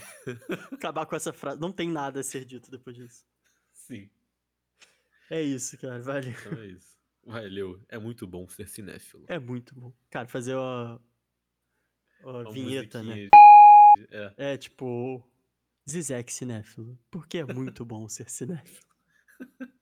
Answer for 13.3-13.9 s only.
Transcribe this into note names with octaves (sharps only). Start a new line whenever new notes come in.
G#5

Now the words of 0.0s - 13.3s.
Acabar com essa frase. Não tem nada a ser dito depois disso. Sim, É isso, cara. Valeu. então é isso. Valeu. É muito bom ser cinéfilo. É muito bom. Cara, fazer a, a Uma vinheta, né?